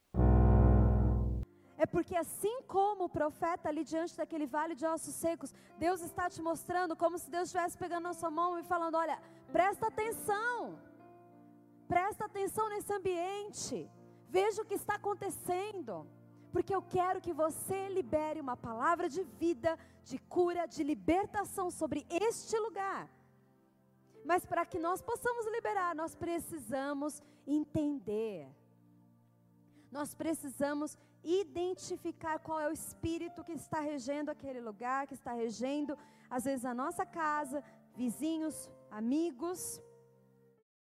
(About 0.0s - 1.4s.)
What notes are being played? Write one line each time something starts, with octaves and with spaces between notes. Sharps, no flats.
B1 G#2